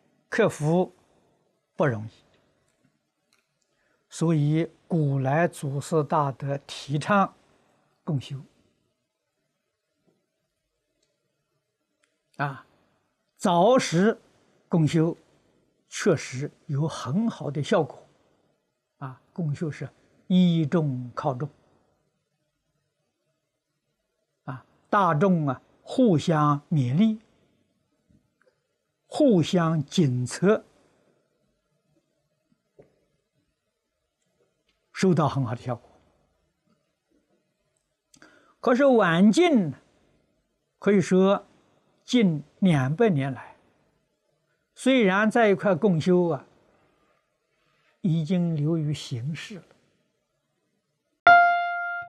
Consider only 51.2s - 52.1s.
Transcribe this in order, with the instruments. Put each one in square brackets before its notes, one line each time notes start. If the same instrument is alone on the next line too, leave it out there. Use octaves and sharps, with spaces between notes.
[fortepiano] F5